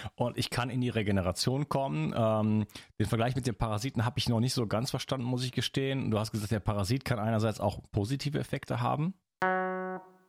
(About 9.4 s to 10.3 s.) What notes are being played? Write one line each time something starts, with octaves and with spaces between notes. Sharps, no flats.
F#3